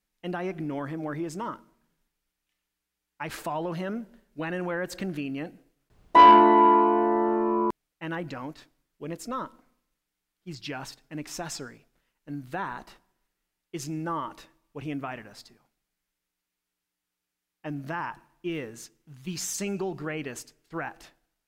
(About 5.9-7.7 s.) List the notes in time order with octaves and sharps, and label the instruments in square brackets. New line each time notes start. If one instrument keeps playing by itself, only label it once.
[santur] A3 D4 F4 B5